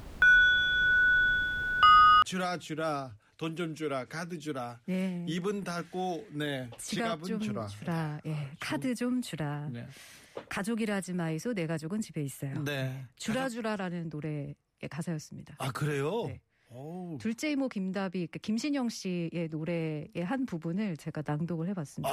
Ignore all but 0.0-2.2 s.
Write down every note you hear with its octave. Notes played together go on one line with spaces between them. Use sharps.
F#6
D#6